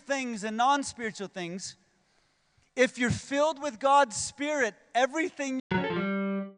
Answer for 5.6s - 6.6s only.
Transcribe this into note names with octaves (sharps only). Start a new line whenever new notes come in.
F#3
C#4
A4
F3
G3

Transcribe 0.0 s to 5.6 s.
things and non spiritual things. If you're filled with God's Spirit, everything